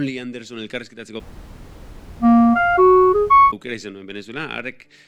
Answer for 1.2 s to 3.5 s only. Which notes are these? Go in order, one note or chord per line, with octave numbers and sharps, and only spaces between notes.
A#3
F5
F#4
G#4
C#6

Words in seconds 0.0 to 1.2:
Lee Anderson elkarrezketatzeko